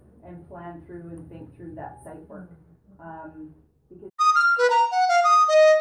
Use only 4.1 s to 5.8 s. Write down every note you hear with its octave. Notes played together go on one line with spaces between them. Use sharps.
D#6
F6
B4
A#5
F#5
F5
D#6
D#5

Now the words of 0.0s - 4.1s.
and plan through and think through that site work. Um, because